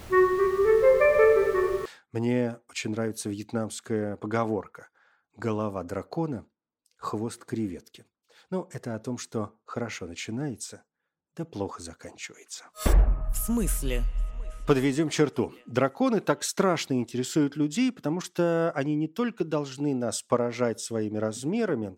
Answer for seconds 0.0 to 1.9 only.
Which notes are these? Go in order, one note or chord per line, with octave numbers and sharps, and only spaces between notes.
F#4
G4
G4
A4
C5
D5
A4
G4
F#4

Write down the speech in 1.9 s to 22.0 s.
Мне очень нравится вьетнамская поговорка «Голова дракона, хвост креветки». Ну, это о том, что хорошо начинается, да плохо заканчивается. В смысле? Подведем черту. Драконы так страшно интересуют людей, потому что они не только должны нас поражать своими размерами,